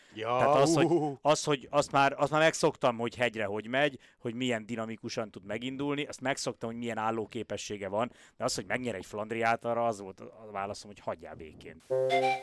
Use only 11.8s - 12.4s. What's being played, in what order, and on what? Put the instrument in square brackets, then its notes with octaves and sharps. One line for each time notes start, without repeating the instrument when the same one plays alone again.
[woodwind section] C3
[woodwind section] C3 [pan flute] F5
[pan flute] G5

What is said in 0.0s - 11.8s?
Ja, Tehát az, hogy, az, hogy azt, már, azt már megszoktam, hogy hegyre hogy megy, hogy milyen dinamikusan tud megindulni, azt megszoktam, hogy milyen állóképessége van, de az, hogy megnyer egy Flandriát, arra az volt a válaszom, hogy hagyjál békén.